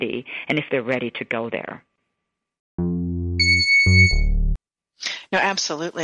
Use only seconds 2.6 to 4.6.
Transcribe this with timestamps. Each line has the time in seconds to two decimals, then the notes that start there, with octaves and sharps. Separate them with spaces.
2.78 F2
3.39 C#7
3.86 F#2
4.11 D1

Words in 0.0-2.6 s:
and if they're ready to go there.